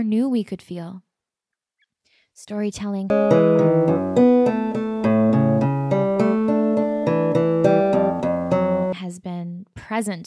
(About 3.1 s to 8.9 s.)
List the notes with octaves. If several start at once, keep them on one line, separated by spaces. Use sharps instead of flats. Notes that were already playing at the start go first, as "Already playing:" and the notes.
Already playing: G#3 C#4
E3
D#3
F#2
B3
A3
A3
A2
C#3
C#3
G3
A3
D4
D4
E3
E3
G3
F2
F2
F#3